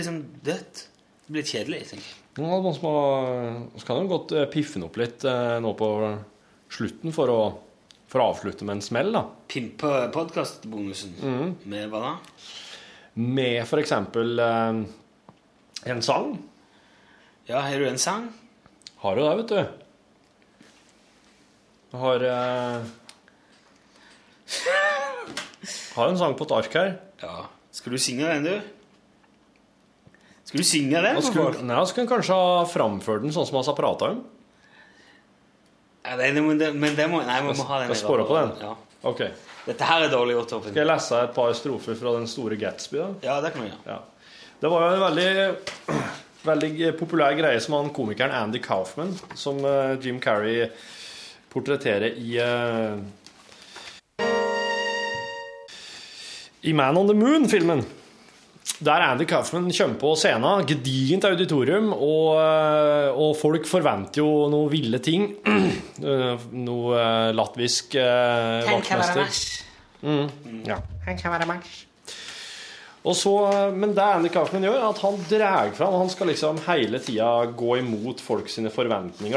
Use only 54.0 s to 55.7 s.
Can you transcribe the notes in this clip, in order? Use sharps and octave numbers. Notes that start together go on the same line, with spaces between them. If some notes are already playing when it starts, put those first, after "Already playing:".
G#3 A#3 A#4 C#5 A#5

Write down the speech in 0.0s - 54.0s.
liksom dødt. Det blir kjedelig, tenker jeg. Ja, man skal jo godt eh, piffe den opp litt eh, nå på slutten for å, for å avslutte med en smell, da. Pimpe podkastbonusen. Mhm. Med hva da? Med for eksempel eh, en sang. Ja, har du en sang? Har jo det, vet du. Jeg har eh, Har en sang på et ark her. Ja. Skal du synge den, du? Skal du synge? Og skulle, nei, jeg skulle kanskje ha framført den sånn som vi har prata om. Ja, det, men, det, men det må Nei, vi må ha den. Skal spore på den? Ja. Ok. Dette her er dårlig gjort, Torfinn. Skal jeg lese et par strofer fra Den store Gatsby? da? Ja, det kan vi gjøre. Ja. Det var jo en veldig, veldig populær greie som han komikeren Andy Kaufman, som uh, Jim Carrey portretterer i uh,